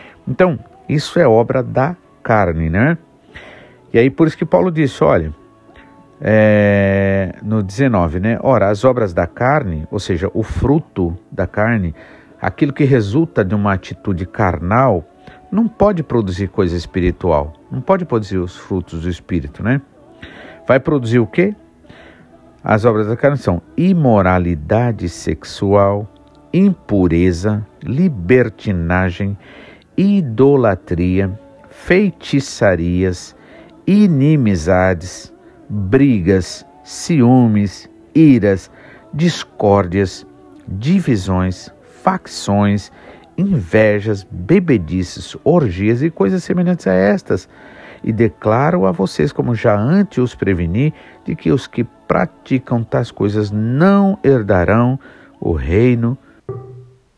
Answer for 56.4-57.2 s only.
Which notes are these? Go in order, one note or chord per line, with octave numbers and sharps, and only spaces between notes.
B2 G4